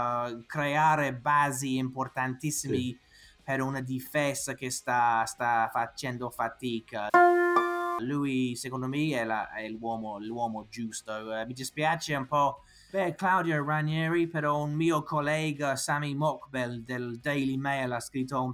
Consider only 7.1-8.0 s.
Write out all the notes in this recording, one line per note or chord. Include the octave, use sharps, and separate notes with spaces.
F4
D6